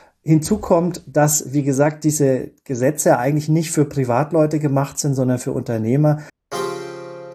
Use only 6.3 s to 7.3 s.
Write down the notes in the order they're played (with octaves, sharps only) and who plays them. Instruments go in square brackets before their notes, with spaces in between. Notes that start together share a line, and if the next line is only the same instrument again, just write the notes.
[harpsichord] C#3 F3 C4 G4 C5 G5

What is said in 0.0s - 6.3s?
Hinzu kommt, dass, wie gesagt, diese Gesetze eigentlich nicht für Privatleute gemacht sind, sondern für Unternehmer.